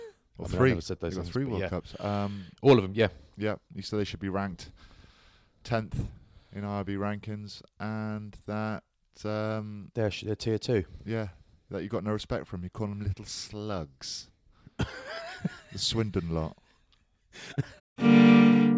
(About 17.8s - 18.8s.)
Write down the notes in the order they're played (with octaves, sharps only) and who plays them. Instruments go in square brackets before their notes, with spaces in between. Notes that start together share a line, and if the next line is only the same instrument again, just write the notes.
[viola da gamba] D3 G3 A#3